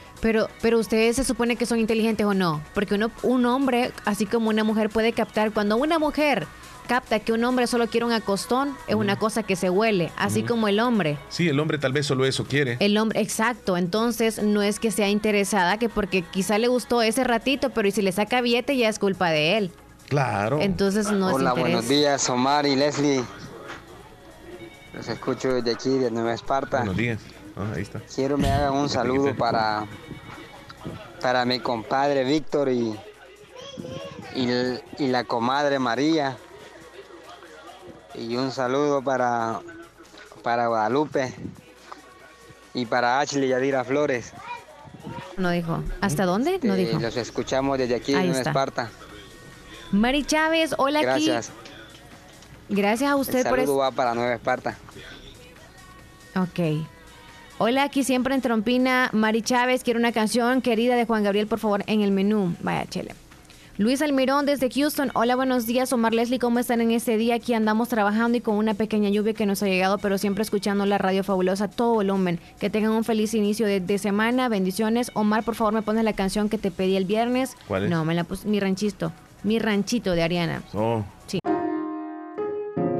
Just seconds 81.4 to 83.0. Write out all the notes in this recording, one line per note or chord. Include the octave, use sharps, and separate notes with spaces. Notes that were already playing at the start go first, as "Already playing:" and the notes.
D#4 F4 G4
G#4
C#3 F3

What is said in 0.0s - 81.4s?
Pero, pero ustedes se supone que son inteligentes o no, porque uno, un hombre, así como una mujer, puede captar cuando una mujer capta que un hombre solo quiere un acostón, es una cosa que se huele, así como el hombre. Sí, el hombre tal vez solo eso quiere. El hombre, exacto. Entonces, no es que sea interesada, que porque quizá le gustó ese ratito, pero y si le saca billete ya es culpa de él. Claro. Entonces no Hola, es buenos días, Omar y Leslie. Los escucho desde aquí, de Nueva Esparta. Buenos días. Ah, ahí está. Quiero me hagan un saludo para, para mi compadre Víctor y, y, la comadre María. Y un saludo para, para Guadalupe y para Ashley Yadira Flores. No dijo. ¿Hasta dónde? No Eh, dijo. Los escuchamos desde aquí, Ahí Nueva está. Esparta. Mari Chávez, hola Gracias. aquí. Gracias a El usted por saludo va para Nueva Esparta. Ok. Hola, aquí siempre en Trompina. Mari Chávez quiere una canción querida de Juan Gabriel, por favor, en el menú. Vaya, chele. Luis Almirón desde Houston. Hola, buenos días. Omar Leslie, ¿cómo están en este día? Aquí andamos trabajando y con una pequeña lluvia que nos ha llegado, pero siempre escuchando la radio fabulosa todo volumen. Que tengan un feliz inicio de, de semana. Bendiciones. Omar, por favor, me pones la canción que te pedí el viernes. ¿Cuál es? No, me la puse. Mi ranchito. Mi ranchito de Ariana. Oh, Sí.